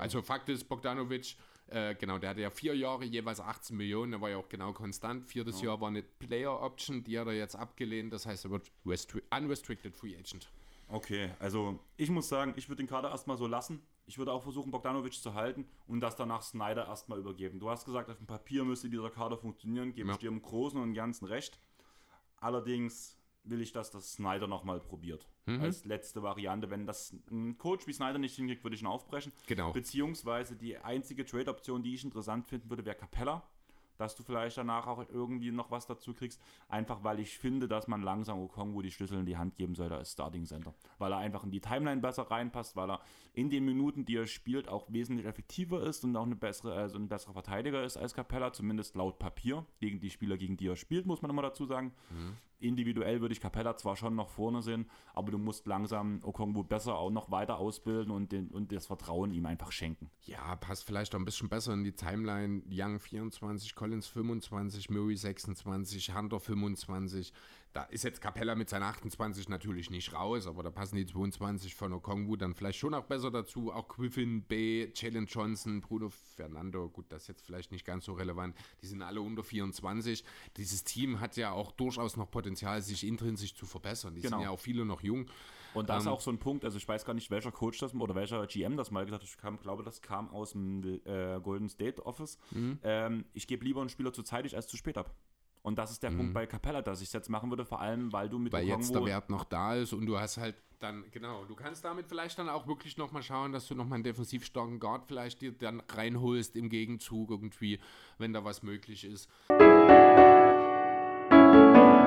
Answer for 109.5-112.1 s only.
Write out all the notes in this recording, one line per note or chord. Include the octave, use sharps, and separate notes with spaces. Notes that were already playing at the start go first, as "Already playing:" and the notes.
Already playing: D4 F#4
E4 G#4
D4 F#4
D4 F#4
C#4 E4
A3 C#4
B3 D4